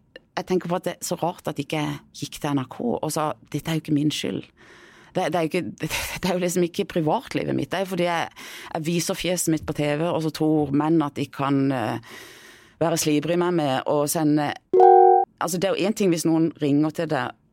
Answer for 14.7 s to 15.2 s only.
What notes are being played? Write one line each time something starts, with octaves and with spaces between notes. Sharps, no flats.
F#4 A#4 F#5 G5